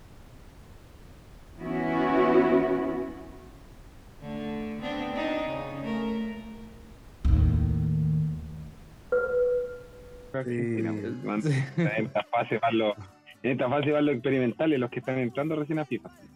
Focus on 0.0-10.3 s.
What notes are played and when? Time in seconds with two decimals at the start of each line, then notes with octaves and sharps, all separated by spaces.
1.59 E3 B3 C#4 E4 F#4
4.21 D3 A3
4.81 B3 C4 D4
5.14 D4 D#4
5.47 C#3
5.81 A3 A#4
7.25 D#2 A2
9.12 B4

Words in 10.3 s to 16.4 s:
argentino. Pues, en esta fase van los, en esta fase van los experimentales, los que están entrando recién a FIFA.